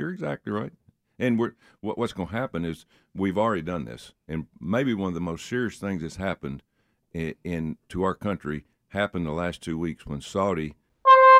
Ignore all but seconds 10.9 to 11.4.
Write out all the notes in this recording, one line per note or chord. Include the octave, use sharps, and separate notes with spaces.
C5